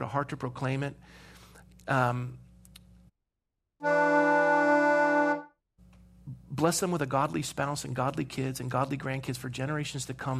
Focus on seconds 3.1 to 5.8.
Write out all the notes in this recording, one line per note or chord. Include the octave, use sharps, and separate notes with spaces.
E3 D4